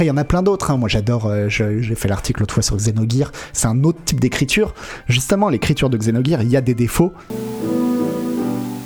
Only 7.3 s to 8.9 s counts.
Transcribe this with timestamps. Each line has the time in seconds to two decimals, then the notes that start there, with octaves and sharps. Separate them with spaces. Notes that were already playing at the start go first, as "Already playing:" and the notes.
Already playing: C2 B2 A3
7.59 A2 E3 G3 B3
7.98 A2 E3 G3
8.37 B2 G3 D4 G4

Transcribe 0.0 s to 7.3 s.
il y en a plein d'autres. Hein. Moi, j'adore. euh, j'ai fait l'article l'autre fois sur Xenogears. C'est un autre type d'écriture. Justement, l'écriture de Xenogears, il y a des défauts,